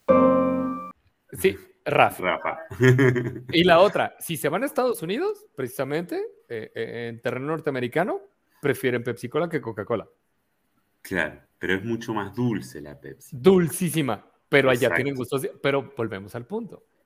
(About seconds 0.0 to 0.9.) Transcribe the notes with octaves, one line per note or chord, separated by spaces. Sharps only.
F#1 C4 C5 D6